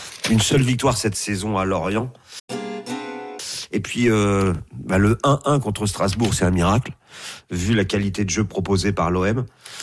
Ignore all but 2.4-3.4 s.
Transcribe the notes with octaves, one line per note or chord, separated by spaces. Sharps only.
G3 A#3 B3 D4 F4 G#4
C4 D4 F4 F#4 G#4 B4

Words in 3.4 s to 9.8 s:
Et puis bah, le 1-1 contre Strasbourg, c'est un miracle vu la qualité de jeu proposée par l'OM.